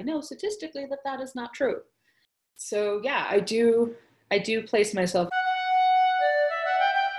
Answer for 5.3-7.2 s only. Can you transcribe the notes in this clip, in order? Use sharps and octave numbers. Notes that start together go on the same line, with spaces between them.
F#5
F#5
D5
E5
F#5
G5
G5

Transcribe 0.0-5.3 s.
know statistically that that is not true. So yeah, I do I do place myself